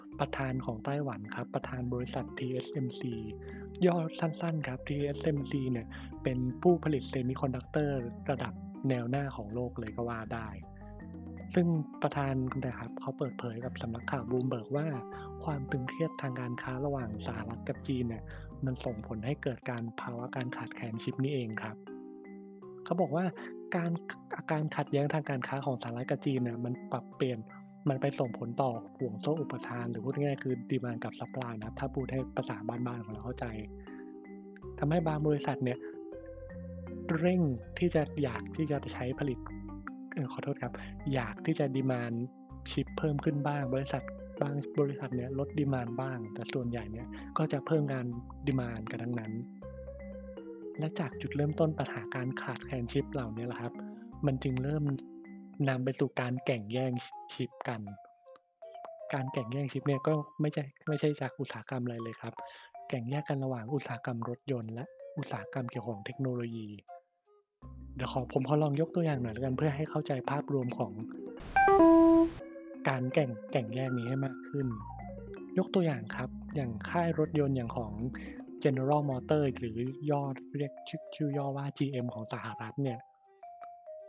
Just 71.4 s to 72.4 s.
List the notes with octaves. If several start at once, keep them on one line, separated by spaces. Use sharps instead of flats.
G5
G4
E4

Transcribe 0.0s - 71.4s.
ประธานของไต้หวันครับ ประธานบริษัท TSMC ย่อสั้นๆครับ TSMC เนี่ย เป็นผู้ผลิตเซมิคอนดักเตอร์ระดับแนวหน้าของโลกเลยก็ว่าได้ซึ่งประธานนะครับเขาเปิดเผยกับสำนักข่าวบลูมเบิร์กว่าความตึงเครียดทางการค้าระหว่างสหรัฐกับจีนเนี่ยมันส่งผลให้เกิดการภาวะการขาดแคลนชิปนี้เองครับเขาบอกว่าการอาการขัดแย้งทางการค้าของสหรัฐกับจีนเนี่ยมันปรับเปลี่ยน มันไปส่งผลต่อห่วงโซ่อุปทาน หรือพูดง่ายๆคือ demand กับ supply นะถ้าพูดให้ภาษาบ้านๆของเราเข้าใจ ทำให้บางบริษัทเนี่ยเร่งที่จะอยากที่จะใช้ผลิตขอโทษครับ อยากที่จะ demand ชิปเพิ่มขึ้นบ้าง บริษัท บางบริษัทเนี่ยลด demand บ้าง แต่ส่วนใหญ่เนี่ย ก็จะเพิ่มการ demand กันทั้งนั้น และจากจุดเริ่มต้นปัญหาการขาดแคลนชิปเหล่านี้แหละครับมันจึงเริ่มนำไปสู่การแข่งแย่งชิปกันการแข่งแย่งชิปเนี่ยก็ไม่ใช่ไม่ใช่จากอุตสาหกรรมอะไรเลยครับแข่งแย่งกันระหว่างอุตสาหกรรมรถยนต์และอุตสาหกรรมเกี่ยวกับเทคโนโลยีเดี๋ยวขอผมขอลองยกตัวอย่างหน่อยแล้วกันเพื่อให้เข้าใจภาพรวมของ